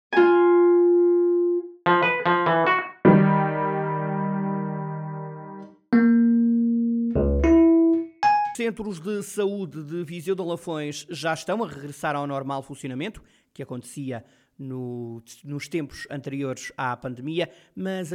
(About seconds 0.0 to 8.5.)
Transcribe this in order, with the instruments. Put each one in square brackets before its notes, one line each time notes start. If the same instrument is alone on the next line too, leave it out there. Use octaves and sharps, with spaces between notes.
[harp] F4 G#5
[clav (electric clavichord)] F3
B4
F3
E3
F#4
[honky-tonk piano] D#3 G3
[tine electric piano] A#3
C#2
E4
G#5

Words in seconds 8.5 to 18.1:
centros de saúde de Viseu de Lafões já estão a regressar ao normal funcionamento, que acontecia no, nos tempos anteriores à pandemia, mas